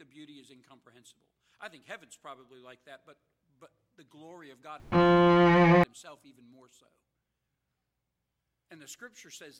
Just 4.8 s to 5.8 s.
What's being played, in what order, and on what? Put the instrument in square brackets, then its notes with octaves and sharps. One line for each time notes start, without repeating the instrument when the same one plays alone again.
[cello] F3